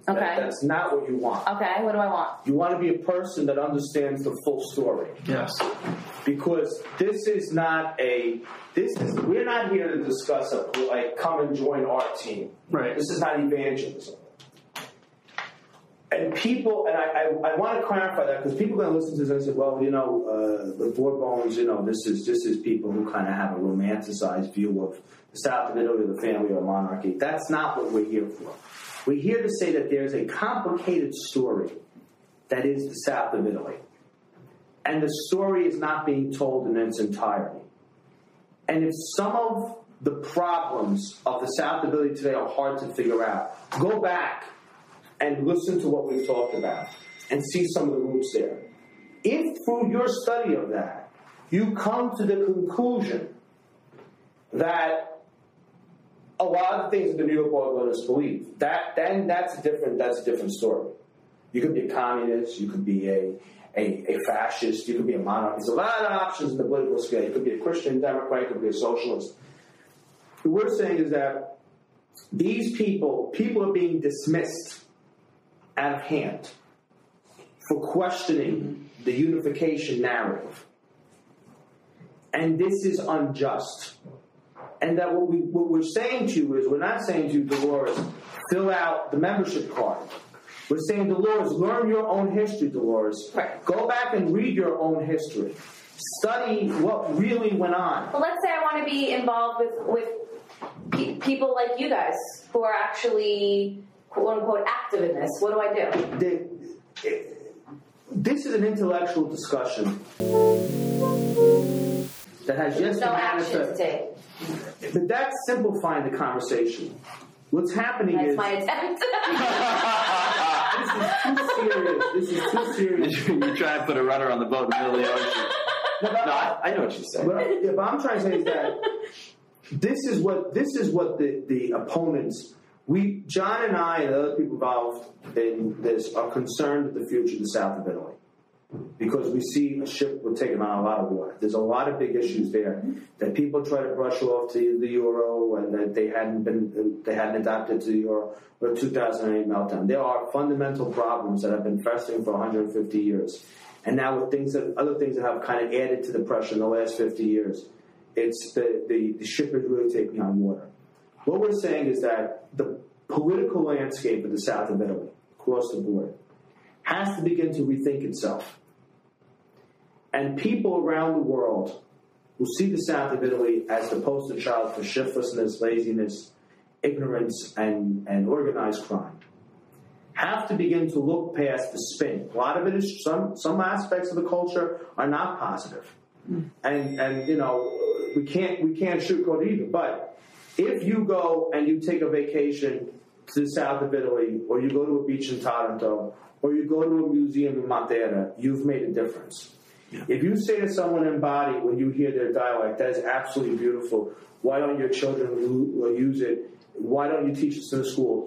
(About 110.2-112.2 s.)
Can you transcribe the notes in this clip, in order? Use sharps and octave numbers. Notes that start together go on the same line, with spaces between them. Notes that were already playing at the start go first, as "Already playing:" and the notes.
Already playing: A2 F#3 A3
A4
C#3 F3 A#3
C5
C#3 F#3 C4 A#4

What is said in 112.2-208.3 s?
that has There's just no to action to take. But that's simplifying the conversation. What's happening That's is my attempt. this is too serious. This is too serious. you try to put a rudder on the boat in the middle of the ocean. No, but- No, I, I know what you're saying. What, I, yeah, but I'm trying to say is that this is what this is what the, the opponents we John and I and other people involved in this are concerned with the future of the south of Italy. because we see a ship we're taking on a lot of water. There's a lot of big issues there that people try to brush off to the euro and that they hadn't been they hadn't adapted to the euro or 2008 meltdown. There are fundamental problems that have been festering for 150 years, and now with things that other things that have kind of added to the pressure in the last 50 years, it's the the, the ship is really taking on water. What we're saying is that the political landscape of the south of Italy, across the board, has to begin to rethink itself. And people around the world will see the south of Italy as the poster child for shiftlessness, laziness, ignorance, and, and organized crime. Have to begin to look past the spin. A lot of it is some some aspects of the culture are not positive. Hmm. And and you know, we can't we can't sugarcoat it either. But if you go and you take a vacation to the south of Italy, or you go to a beach in Taranto, or you go to a museum in Matera, you've made a difference. If you say to someone in Bari when you hear their dialect, that is absolutely beautiful. Why don't your children use it? Why don't you teach this in the school?